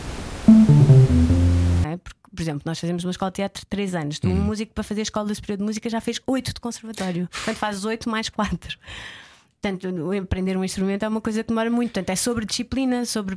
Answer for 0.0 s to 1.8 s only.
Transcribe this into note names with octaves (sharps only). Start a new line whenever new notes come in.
A3
D3
B2
C3
E2
F2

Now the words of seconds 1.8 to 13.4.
é? Porque, por exemplo, nós fazemos uma escola de teatro de 3 anos. Uhum. Um músico para fazer a escola superior de música já fez 8 de conservatório. Portanto, fazes 8 mais 4. Portanto, aprender um instrumento é uma coisa que demora muito. Portanto, é sobre disciplina, sobre